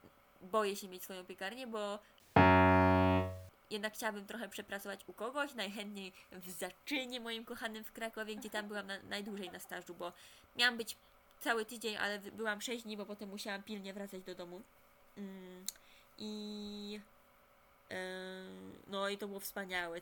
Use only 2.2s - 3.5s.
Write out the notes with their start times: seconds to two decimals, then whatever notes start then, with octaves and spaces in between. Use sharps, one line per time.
2.36 F#2